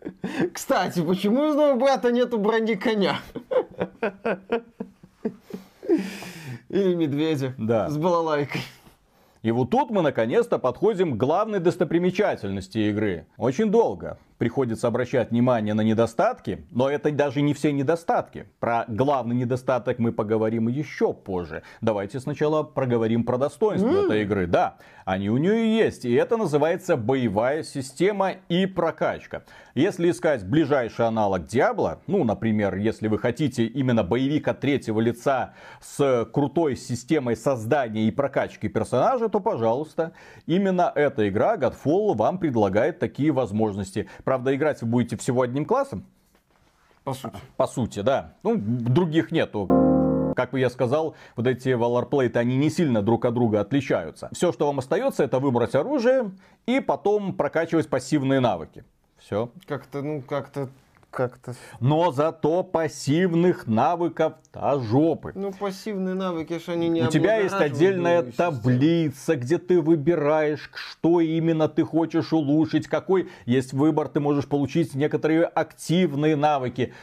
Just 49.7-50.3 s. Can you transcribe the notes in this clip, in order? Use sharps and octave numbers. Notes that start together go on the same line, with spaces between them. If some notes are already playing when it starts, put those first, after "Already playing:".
Already playing: D#2 D#3 G3 C4 F4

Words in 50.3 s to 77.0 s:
Как я сказал, вот эти Valorplate, они не сильно друг от друга отличаются. Все, что вам остается, это выбрать оружие и потом прокачивать пассивные навыки. Все. Как-то, ну, как-то как-то. Но зато пассивных навыков та жопы. Ну, пассивные навыки, что они не У тебя есть отдельная таблица, где ты выбираешь, что именно ты хочешь улучшить, какой есть выбор, ты можешь получить некоторые активные навыки.